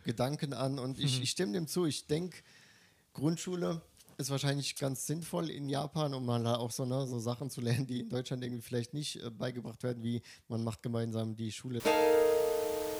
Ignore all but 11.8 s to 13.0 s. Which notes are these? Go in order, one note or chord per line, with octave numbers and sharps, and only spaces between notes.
D#4 A4 A#4 F5 G#5 A5